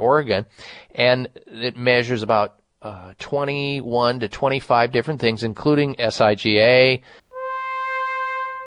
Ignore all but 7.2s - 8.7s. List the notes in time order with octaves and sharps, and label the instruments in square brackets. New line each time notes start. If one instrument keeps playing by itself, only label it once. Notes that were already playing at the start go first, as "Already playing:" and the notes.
[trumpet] C5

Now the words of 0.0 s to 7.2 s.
Oregon. And it measures about uh, 21 to 25 different things, including SIGA,